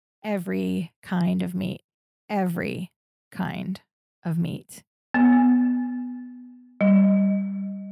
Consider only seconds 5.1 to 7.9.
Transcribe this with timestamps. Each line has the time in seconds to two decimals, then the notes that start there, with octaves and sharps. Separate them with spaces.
5.14 B3
6.81 G3